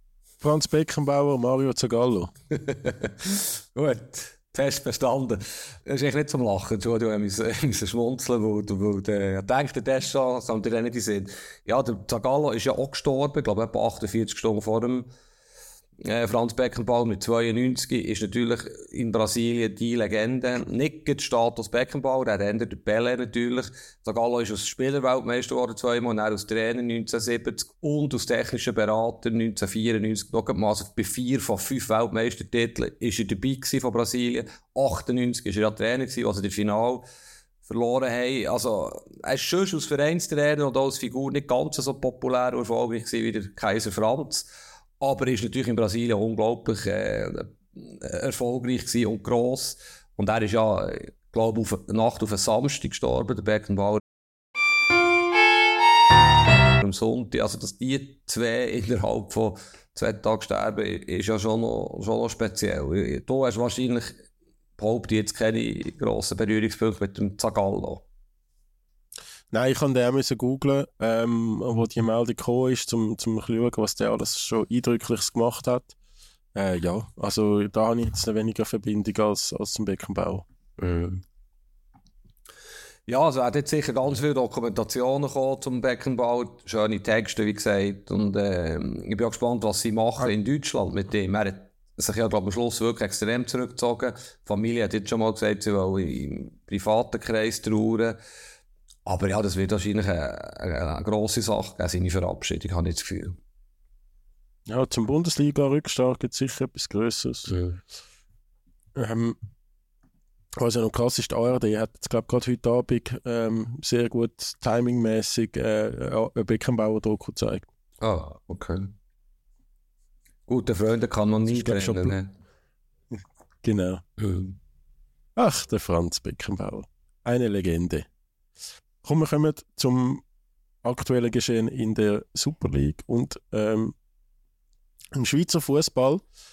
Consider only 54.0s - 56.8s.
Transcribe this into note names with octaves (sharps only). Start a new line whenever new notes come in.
D6
F4
A4 G#5
A#5
D2 A2 A6
C2 E5